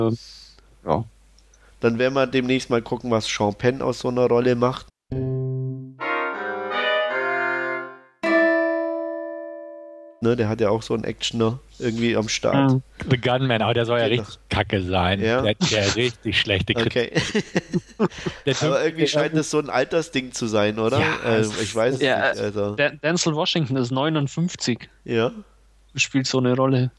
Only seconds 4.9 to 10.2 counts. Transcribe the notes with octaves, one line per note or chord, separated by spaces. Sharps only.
C3
C#4 D#4 F4 A4 A#4
G#2 G3
B3 G#4 D5 D#5
C3 F4
E4 D5